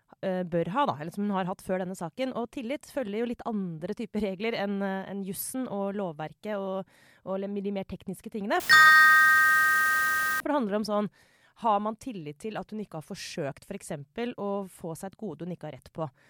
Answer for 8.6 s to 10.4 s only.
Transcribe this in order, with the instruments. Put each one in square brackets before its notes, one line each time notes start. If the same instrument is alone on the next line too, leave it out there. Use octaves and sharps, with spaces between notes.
[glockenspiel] D#6 G6 A#6